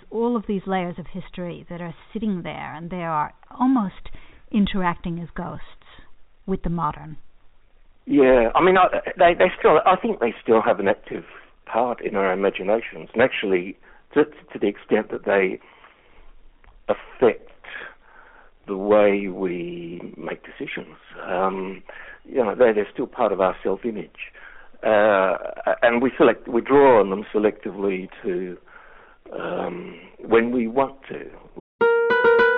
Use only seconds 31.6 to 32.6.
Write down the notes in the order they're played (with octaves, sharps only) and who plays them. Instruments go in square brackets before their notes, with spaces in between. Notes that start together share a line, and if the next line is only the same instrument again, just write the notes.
[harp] A#4
B4
A#4
B4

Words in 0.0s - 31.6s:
all of these layers of history that are sitting there and they are almost interacting as ghosts with the modern. Yeah, I mean, I, they they still. I think they still have an active part in our imaginations, and actually, to, to the extent that they affect the way we make decisions. Um, you know, they, they're still part of our self-image, uh, and we select, we draw on them selectively to um, when we want to.